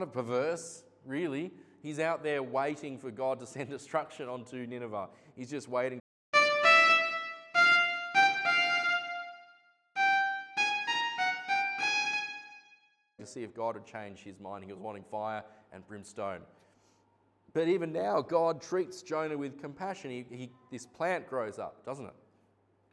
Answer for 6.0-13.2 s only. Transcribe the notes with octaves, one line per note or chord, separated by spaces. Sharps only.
D5
E5
F5
G5
F5
G5
G#5
A#5
F#5
G5
G#5